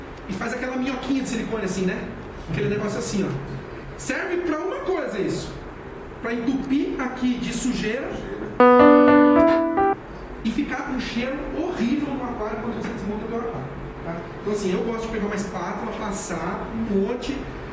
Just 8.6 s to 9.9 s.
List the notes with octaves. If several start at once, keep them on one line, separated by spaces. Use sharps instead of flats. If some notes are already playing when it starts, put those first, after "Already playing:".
Already playing: B3
D4
D4
E4
G4